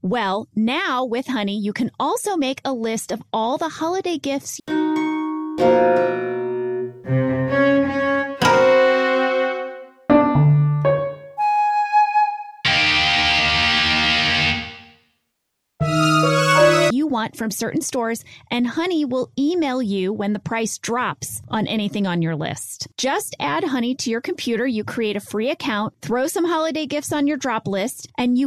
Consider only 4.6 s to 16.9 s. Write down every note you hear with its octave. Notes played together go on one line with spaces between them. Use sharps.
D#4 F#4
C#6
B2 F3 A#3
E5
C3
C#4
C#4
B3 C4 F#4 A#4 C5
B3 D4
D3
C#5
G#5
A#3 G4
D#3 E5 D#6 F6
B4 C#5 C#6 F#6 E7
F4 D5 E5 A#5 D#6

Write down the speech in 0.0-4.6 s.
Well, now with Honey, you can also make a list of all the holiday gifts